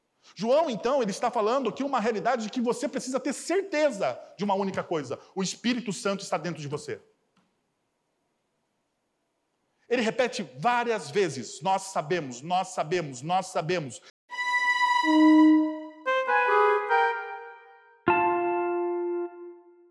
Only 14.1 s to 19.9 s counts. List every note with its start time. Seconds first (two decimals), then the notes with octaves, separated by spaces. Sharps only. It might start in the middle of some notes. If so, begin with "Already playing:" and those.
14.33 B5
15.06 D#4
16.06 C5
16.28 B4 G#5
16.47 G4 G#4
16.90 A#4 G5
18.08 F4 A5